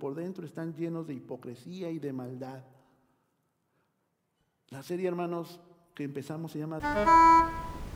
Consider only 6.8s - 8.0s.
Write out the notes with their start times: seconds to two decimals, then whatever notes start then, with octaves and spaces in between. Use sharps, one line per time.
6.83 D4
6.94 G#3
7.06 E4